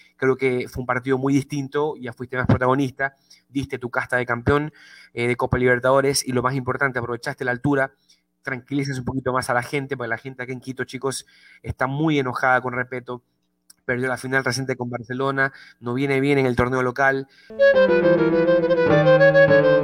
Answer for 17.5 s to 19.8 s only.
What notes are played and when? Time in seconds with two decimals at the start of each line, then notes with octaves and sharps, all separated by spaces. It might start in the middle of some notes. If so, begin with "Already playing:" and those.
Already playing: A3
17.59 C#5
17.74 G3 C5
17.88 F3 B4
18.02 E3 C5
18.17 E3 A#4
18.31 F3 B4
18.46 C5
18.61 B4
18.69 C5
18.76 B4
18.86 D3
18.90 D#3 D5
19.04 C5
19.19 C#5
19.33 C#5
19.48 D3 C#5
19.62 C5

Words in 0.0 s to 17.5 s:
Creo que fue un partido muy distinto, ya fuiste más protagonista, diste tu casta de campeón eh, de Copa Libertadores y lo más importante, aprovechaste la altura, tranquilices un poquito más a la gente, porque la gente aquí en Quito, chicos, está muy enojada con respeto, perdió la final reciente con Barcelona, no viene bien en el torneo local,